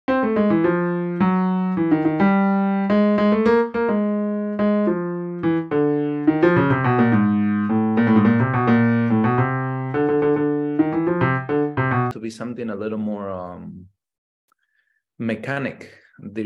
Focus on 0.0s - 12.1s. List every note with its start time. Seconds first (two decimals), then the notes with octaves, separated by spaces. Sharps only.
0.08 C4
0.23 A3
0.36 G#3
0.50 E3
0.64 F3
1.20 F#3
1.77 E3
1.91 D#3
2.05 D#3
2.20 G3
2.90 G#3
3.18 G#3
3.32 A3
3.46 A#3
3.74 A#3
3.89 G#3
4.59 G#3
4.87 F3
5.43 E3
5.71 D3
6.27 D#3
6.43 F3
6.56 C#3
6.70 C3
6.84 B2
6.98 A#2
7.12 G#2
7.69 A2
7.97 A#2
8.07 A2
8.16 G#2
8.25 A#2
8.40 C3
8.53 B2
8.67 A#2
9.10 A2
9.24 B2
9.38 C3
9.94 D3
10.09 D3
10.22 D3
10.36 D3
10.79 D#3
10.92 E3
11.07 F3
11.21 C3
11.49 D3
11.77 C3
11.91 B2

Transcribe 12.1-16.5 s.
to be something a little more um, mechanic. There